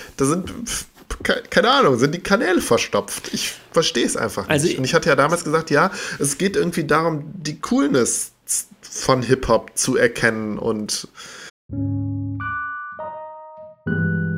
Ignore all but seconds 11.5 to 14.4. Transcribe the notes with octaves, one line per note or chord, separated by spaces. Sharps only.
D2 G#2 C#4
D6 F#6
D#5 A#5
G2 E3 G#3 B3 G4 F#6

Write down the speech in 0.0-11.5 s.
da sind, keine Ahnung, sind die Kanäle verstopft. Ich verstehe es einfach nicht. Also Und ich hatte ja damals gesagt, ja, es geht irgendwie darum, die Coolness von Hip-Hop zu erkennen und